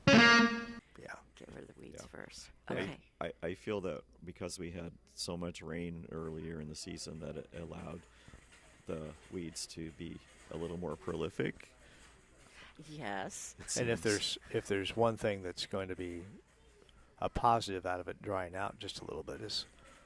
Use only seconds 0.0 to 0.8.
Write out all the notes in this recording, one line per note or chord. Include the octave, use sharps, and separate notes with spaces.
C#4
A3
A#3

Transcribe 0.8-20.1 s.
Yeah. get rid of the weeds Yeah. first. I- Okay. I, I feel that because we had so much rain earlier in the season that it allowed the weeds to be a little more prolific. Yes. And if there's if there's one thing that's going to be a positive out of it drying out just a little bit is